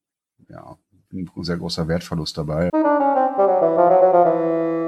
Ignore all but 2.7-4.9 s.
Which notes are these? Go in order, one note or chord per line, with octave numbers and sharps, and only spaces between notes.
D#4
D4
C#4
C4
G3
F#3
E3
F3
F#3
F#3
F3
E3